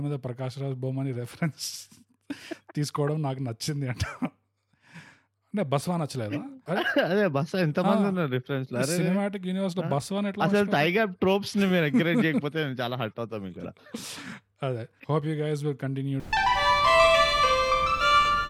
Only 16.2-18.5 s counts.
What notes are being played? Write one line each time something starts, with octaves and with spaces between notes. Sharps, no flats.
A5
G5
B5
D5
E5 C6
D6
D5
C5
D6
E6
D5 F6